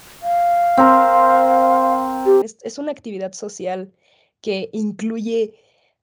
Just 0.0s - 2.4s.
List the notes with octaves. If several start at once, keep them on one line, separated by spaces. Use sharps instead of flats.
F5
C4 A#4 C5
G4